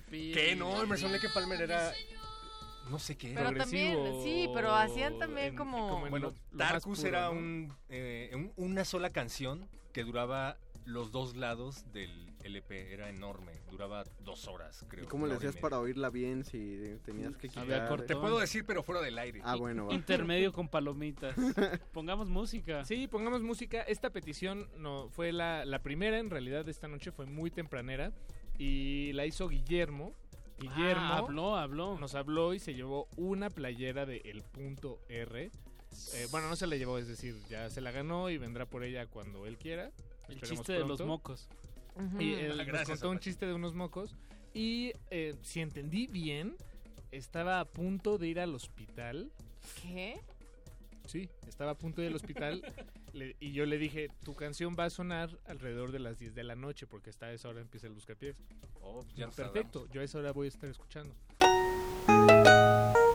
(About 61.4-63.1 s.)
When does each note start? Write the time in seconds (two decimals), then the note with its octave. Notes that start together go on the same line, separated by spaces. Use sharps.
61.41 F#4 A#5
62.08 A2 G#4 D#6
62.29 E5
62.45 D#5 F#5
62.95 A#4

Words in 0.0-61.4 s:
¿Qué? No, Emerson Lake and Palmer era no sé qué Pero era. también, sí, pero hacían también como... Bueno, Tarkus puro, era ¿no? un, eh, un- una sola canción que duraba los dos lados del LP. Era enorme, duraba dos horas, creo. ¿Y cómo le hacías para oírla bien si tenías que quitar? Te puedo decir, pero fuera del aire. Ah, bueno, va. Intermedio con palomitas. Pongamos música. Sí, pongamos música. Esta petición no fue la, la primera, en realidad, de esta noche. Fue muy tempranera. Y la hizo Guillermo. Guillermo Ah, habló, habló. nos habló y se llevó una playera de El Punto R. Eh, bueno, no se la llevó, es decir, ya se la ganó y vendrá por ella cuando él quiera. El chiste de los mocos. Y él nos Gracias, contó un chiste de unos mocos. Y eh, si entendí bien, estaba a punto de ir al hospital. ¿Qué? Sí, estaba a punto de ir al hospital. le- y yo le dije, tu canción va a sonar alrededor de las 10 de la noche, porque hasta esa hora empieza el buscapiés. Oh, ya nos Perfecto, yo a esa hora voy a estar escuchando.